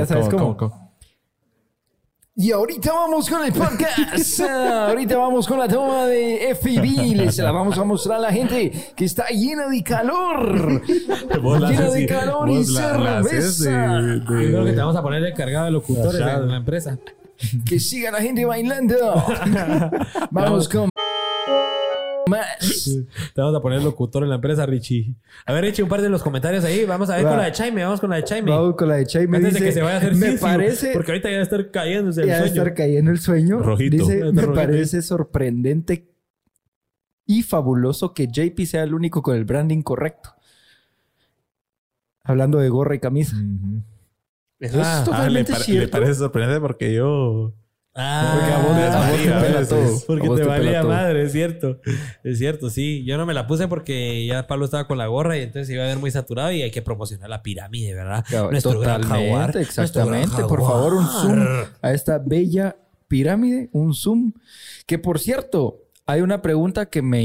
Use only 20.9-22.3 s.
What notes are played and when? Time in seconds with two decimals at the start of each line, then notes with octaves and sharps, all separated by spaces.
20.97 G#4 A4 D#5 G7
21.47 C#4 F#7
21.88 F#5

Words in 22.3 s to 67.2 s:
más. Te vamos a poner locutor en la empresa, Richie. A ver, Richie, un par de los comentarios ahí. Vamos a ver Va. con la de Chaime. Vamos con la de Chaime. Vamos con la de Chay. Me Antes dice, de que se vaya a hacer me parece Porque ahorita ya va a estar cayéndose el ya sueño. estar cayendo el sueño. Rojito. Dice, me rojito. parece sorprendente y fabuloso que JP sea el único con el branding correcto. Hablando de gorra y camisa. Eso Ah, es Ah, le, totalmente pare- le parece sorprendente porque yo. Ah, Porque a vos, te a vos te valía, pela todo. Porque te madre, es cierto. Es cierto, sí. Yo no me la puse porque ya Pablo estaba con la gorra y entonces iba a ver muy saturado y hay que promocionar la pirámide, ¿verdad? Claro, Nuestro gran Totalmente, jaguar. Exactamente. gran Por favor, un zoom a esta bella pirámide, un zoom. Que por cierto, hay una pregunta que me